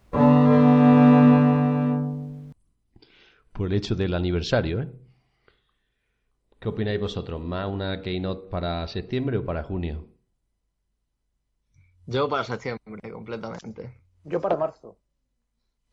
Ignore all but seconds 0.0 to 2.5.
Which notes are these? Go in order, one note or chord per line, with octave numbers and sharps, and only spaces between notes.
D3 B3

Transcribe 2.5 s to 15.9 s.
Por el hecho del aniversario, ¿eh? ¿Qué opináis vosotros? ¿Más una Keynote para septiembre o para junio? Yo para septiembre, completamente. Yo para marzo.